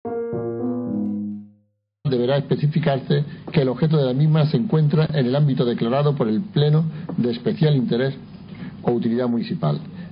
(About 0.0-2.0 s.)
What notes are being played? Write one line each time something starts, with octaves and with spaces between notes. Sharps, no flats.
A#3
A#2
B3
G#2